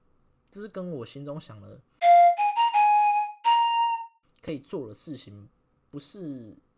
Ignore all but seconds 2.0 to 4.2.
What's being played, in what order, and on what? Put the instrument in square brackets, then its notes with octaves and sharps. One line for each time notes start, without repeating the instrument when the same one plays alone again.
[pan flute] F5
G#5
A#5
G#5
A#5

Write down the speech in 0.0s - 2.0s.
就是跟我心中想的